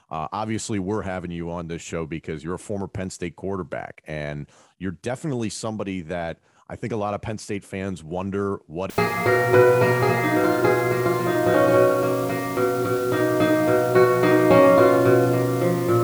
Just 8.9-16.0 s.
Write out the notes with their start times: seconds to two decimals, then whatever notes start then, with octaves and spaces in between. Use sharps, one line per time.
8.98 A#3 G#4
9.26 B2 A#4
9.53 B2 B4
9.81 A#3 A#4
10.02 G#4
10.09 A#3
10.23 D#4
10.36 B2
10.44 F4
10.64 B2 G#4
10.91 A#3
11.06 F4
11.19 A#3
11.27 D#4
11.46 B2 D#4
11.54 C#4
11.68 C#4
11.74 B2
12.03 A#3
12.29 A#3
12.57 B2
12.85 B2
13.12 A#3 D#4
13.40 A#3 D#4
13.68 B2
13.95 B2 F#4
14.23 A#3 D#4
14.50 A#3 C#4
14.78 B2 F4
15.05 B2
15.33 A#3
15.61 F3
15.88 A#2